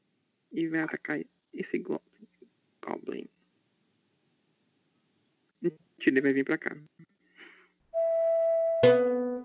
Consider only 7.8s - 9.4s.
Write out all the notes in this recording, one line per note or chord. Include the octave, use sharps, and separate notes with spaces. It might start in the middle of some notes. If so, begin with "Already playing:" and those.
E5
B3